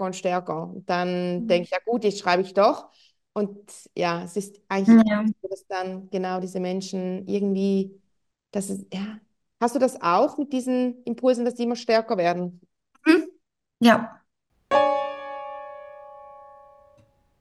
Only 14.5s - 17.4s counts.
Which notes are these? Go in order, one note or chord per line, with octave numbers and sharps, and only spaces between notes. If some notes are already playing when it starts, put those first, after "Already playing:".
C#5 D5 G#5